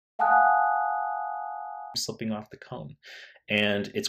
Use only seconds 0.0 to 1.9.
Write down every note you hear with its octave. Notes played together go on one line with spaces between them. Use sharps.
F5 F#5 G#5 A5 D#6 F#6